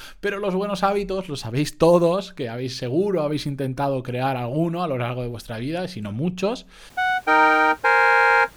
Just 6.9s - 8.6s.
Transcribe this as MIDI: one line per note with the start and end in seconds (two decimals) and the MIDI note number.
6.97 7.17 78
7.27 7.72 63
7.27 7.72 70
7.27 7.72 79
7.84 8.43 70
7.84 8.43 72
7.84 8.43 80